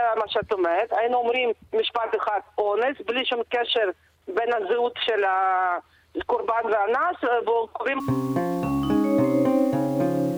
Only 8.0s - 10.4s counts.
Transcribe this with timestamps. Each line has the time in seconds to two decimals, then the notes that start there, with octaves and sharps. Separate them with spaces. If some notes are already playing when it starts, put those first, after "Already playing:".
Already playing: C#4
8.08 C3
8.36 F3
8.63 C#2 C#4
8.83 D#4
8.90 G#3
9.04 C#5
9.18 C3
9.24 C5
9.45 C4
9.73 C#3
10.00 F3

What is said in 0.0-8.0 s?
מה שאת אומרת, היינו אומרים משפט אחד אונס, בלי שום קשר בין הזהות של ה... קורבן ואנס וקוראים